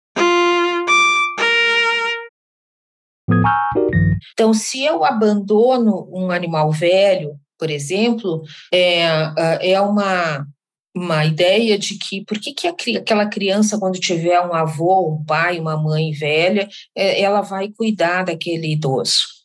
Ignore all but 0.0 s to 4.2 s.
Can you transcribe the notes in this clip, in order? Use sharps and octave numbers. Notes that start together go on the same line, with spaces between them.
F4
D6
A#4
A2 F3 B3 A4 D#6 G#6
G#5 A#5 C#6 E6 F6 G6
D#4 F#4 G4 A#4 D5
A#1 G2 D#3 F3 A#6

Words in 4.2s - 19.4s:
Então, se eu abandono um animal velho, por exemplo, é, é uma uma ideia de que por que, que aquela criança, quando tiver um avô, um pai, uma mãe velha, é, ela vai cuidar daquele idoso,